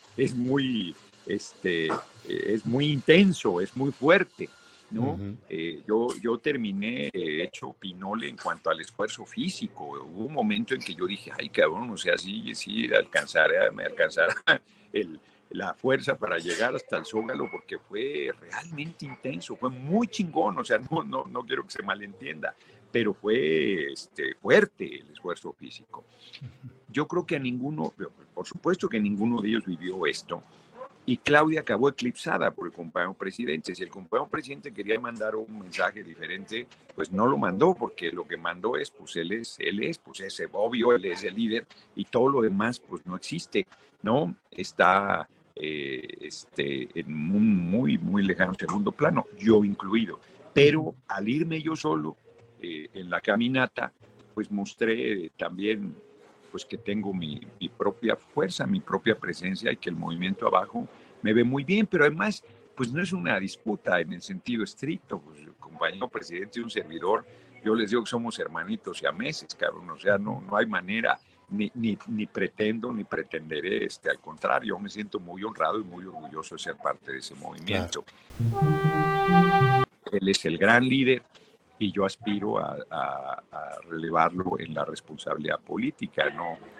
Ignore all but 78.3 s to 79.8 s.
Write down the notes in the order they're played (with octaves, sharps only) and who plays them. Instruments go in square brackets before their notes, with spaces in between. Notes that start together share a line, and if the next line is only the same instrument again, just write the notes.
[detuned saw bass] A#2
[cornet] G4
[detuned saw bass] D#3
D#3
F3
C3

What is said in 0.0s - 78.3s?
es muy, este, es muy intenso, es muy fuerte. ¿no? Eh, yo, yo terminé hecho pinole en cuanto al esfuerzo físico. Hubo un momento en que yo dije, ay, cabrón, o sea, sí, sí, alcanzará, me alcanzará el, la fuerza para llegar hasta el Zócalo porque fue realmente intenso, fue muy chingón, o sea, no, no, no quiero que se malentienda, pero fue este, fuerte el esfuerzo físico. Yo creo que a ninguno, por supuesto que ninguno de ellos vivió esto, y Claudia acabó eclipsada por el compañero presidente. Si el compañero presidente quería mandar un mensaje diferente, pues no lo mandó, porque lo que mandó es, pues él es, él es, pues es obvio, él es el líder, y todo lo demás, pues no existe, ¿no? Está eh, este, en un muy, muy lejano segundo plano, yo incluido. Pero al irme yo solo eh, en la caminata, pues mostré también pues que tengo mi, mi, propia fuerza, mi propia presencia y que el movimiento abajo me ve muy bien, pero además, pues no es una disputa en el sentido estricto, pues el compañero presidente y un servidor, yo les digo que somos hermanitos y a meses, cabrón, o sea, no, no hay manera ni, ni, ni, pretendo ni pretenderé, este, al contrario, me siento muy honrado y muy orgulloso de ser parte de ese movimiento.